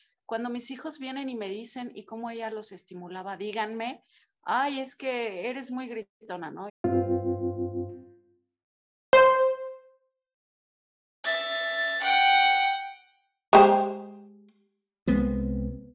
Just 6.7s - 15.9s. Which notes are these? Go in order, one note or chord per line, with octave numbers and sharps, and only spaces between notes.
G2 C4 F4
C5
E5 A6
F#5 G5
G#3 G4 C5
C2 G#3 B3 C4